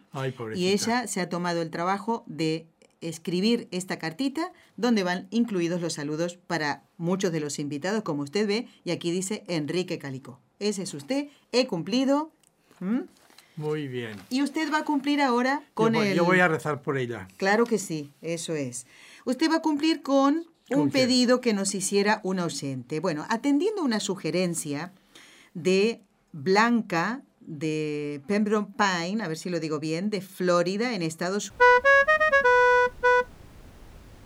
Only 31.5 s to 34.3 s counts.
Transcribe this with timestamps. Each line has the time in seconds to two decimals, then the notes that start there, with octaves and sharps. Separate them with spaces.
31.60 B4
31.85 C#5
32.08 D#5
32.20 D#5
32.32 C#5
32.44 B4
33.03 B4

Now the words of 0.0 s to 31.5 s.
Ay, y ella se ha tomado el trabajo de escribir esta cartita donde van incluidos los saludos para muchos de los invitados, como usted ve, y aquí dice Enrique Calico. Ese es usted, he cumplido. Muy bien. Y usted va a cumplir ahora con yo el... Yo voy a rezar por ella. Claro que sí, eso es. Usted va a cumplir con un pedido que nos hiciera un oyente. Bueno, atendiendo una sugerencia de Blanca de Pembroke Pine, a ver si lo digo bien, de Florida, en Estados